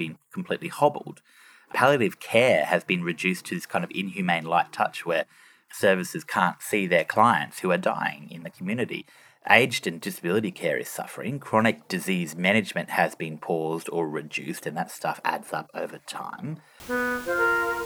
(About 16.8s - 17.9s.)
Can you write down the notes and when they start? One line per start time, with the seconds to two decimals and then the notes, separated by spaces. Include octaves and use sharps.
16.88 B3
17.26 F4 C5
17.38 A#4